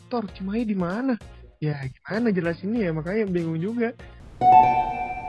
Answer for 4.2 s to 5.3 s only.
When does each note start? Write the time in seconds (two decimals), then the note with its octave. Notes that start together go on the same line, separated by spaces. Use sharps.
4.41 F#5
4.52 A5
4.63 G5